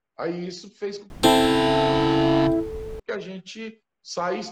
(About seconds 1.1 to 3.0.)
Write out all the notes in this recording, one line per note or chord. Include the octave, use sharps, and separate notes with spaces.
C#3 C4 E4 A4 A5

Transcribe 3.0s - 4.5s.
que a gente saísse